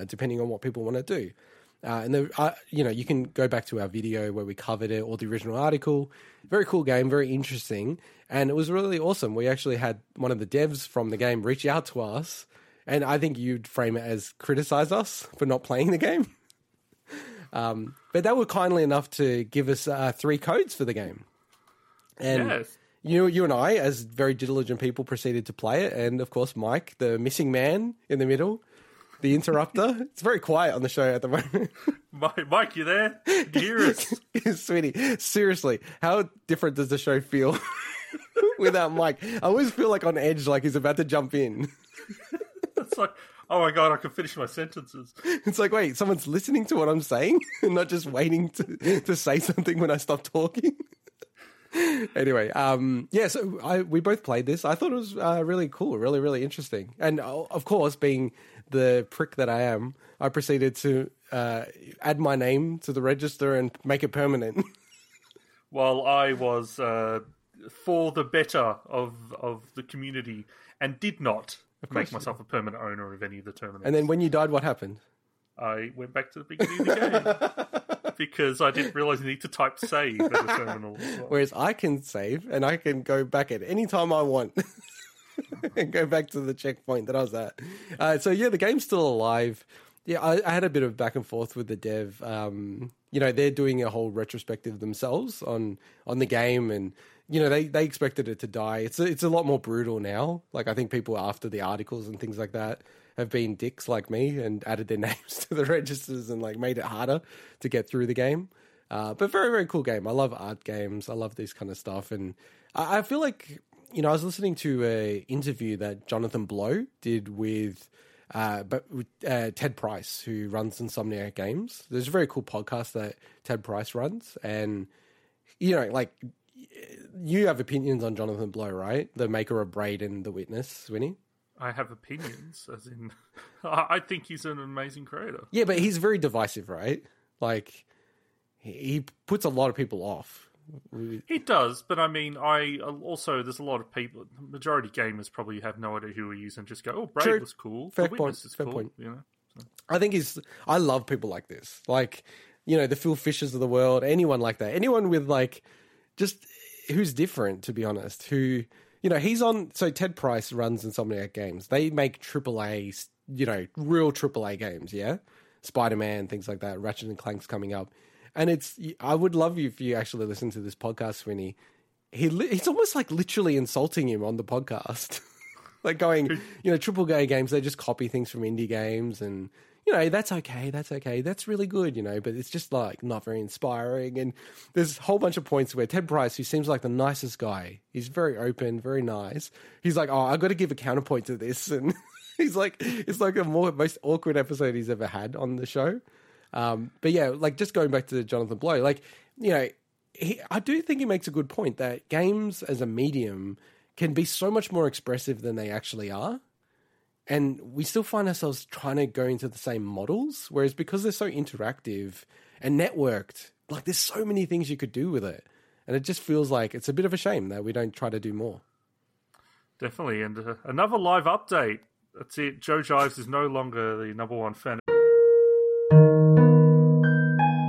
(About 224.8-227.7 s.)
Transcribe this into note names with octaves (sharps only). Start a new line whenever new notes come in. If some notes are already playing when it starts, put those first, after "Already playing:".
A#4
D#3
B3
G6
G#5